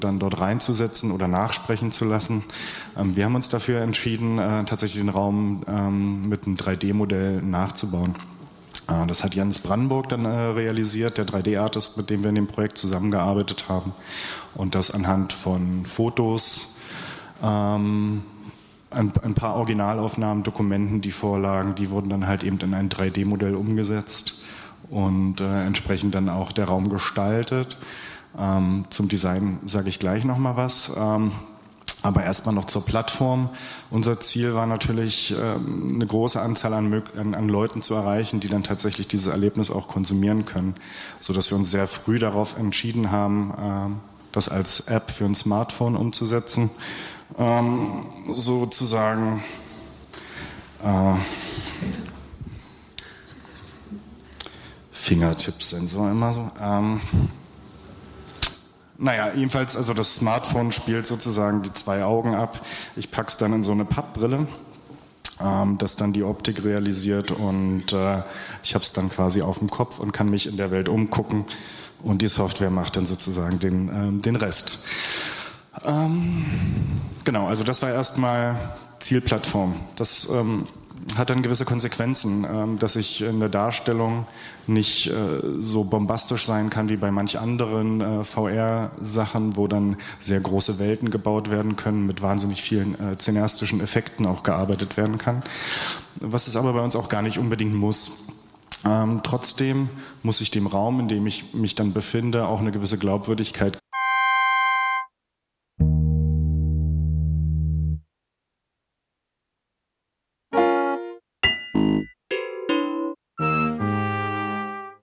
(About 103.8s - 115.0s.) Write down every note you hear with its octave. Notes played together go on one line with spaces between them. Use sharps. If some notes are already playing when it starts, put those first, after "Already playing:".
G5 C6
D#2 D#3
C#4 F4 A#4
B6 F7
G#1
F#4 G4 A4 B4 C5
D4 E4 B4 C#5 B5 C6
D#2 A#3 E6
G#2 G4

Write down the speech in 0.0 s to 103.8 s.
dann dort reinzusetzen oder nachsprechen zu lassen. Ähm, wir haben uns dafür entschieden, äh, tatsächlich den Raum ähm, mit einem 3D-Modell nachzubauen. Äh, das hat Jens Brandenburg dann äh, realisiert, der 3D-Artist, mit dem wir in dem Projekt zusammengearbeitet haben. Und das anhand von Fotos, ähm, ein, ein, paar Originalaufnahmen, Dokumenten, die vorlagen, die wurden dann halt eben in ein 3D-Modell umgesetzt und äh, entsprechend dann auch der Raum gestaltet. Ähm, zum Design sage ich gleich nochmal was. Ähm, aber erstmal noch zur Plattform. Unser Ziel war natürlich, ähm, eine große Anzahl an, an, an, Leuten zu erreichen, die dann tatsächlich dieses Erlebnis auch konsumieren können, so dass wir uns sehr früh darauf entschieden haben, ähm, das als App für ein Smartphone umzusetzen ähm, sozusagen äh, Fingertippsensor immer so. Ähm, naja, jedenfalls, also das Smartphone spielt sozusagen die zwei Augen ab. Ich pack's dann in so eine Pappbrille, ähm, das dann die Optik realisiert und äh, ich habe es dann quasi auf dem Kopf und kann mich in der Welt umgucken und die Software macht dann sozusagen den, ähm, den Rest. Ähm, genau, also das war erstmal Zielplattform. Das ähm, hat dann gewisse Konsequenzen, ähm, dass ich in der Darstellung nicht äh, so bombastisch sein kann wie bei manch anderen äh, VR-Sachen, wo dann sehr große Welten gebaut werden können, mit wahnsinnig vielen äh, cineastischen Effekten auch gearbeitet werden kann. Was es aber bei uns auch gar nicht unbedingt muss. Ähm, trotzdem muss ich dem Raum, in dem ich mich dann befinde, auch eine gewisse Glaubwürdigkeit